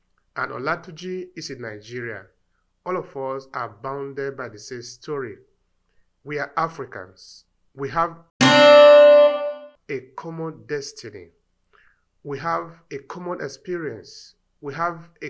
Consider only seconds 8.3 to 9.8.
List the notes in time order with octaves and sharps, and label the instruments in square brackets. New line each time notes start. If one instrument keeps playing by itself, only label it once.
[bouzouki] C4 D4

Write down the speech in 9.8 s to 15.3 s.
a common destiny. We have a common experience. We have a